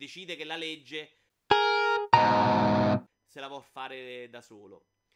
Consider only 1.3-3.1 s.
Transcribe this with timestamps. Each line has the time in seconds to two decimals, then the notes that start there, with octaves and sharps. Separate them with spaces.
1.51 G#4 A#4
2.14 G#2 B2 A#5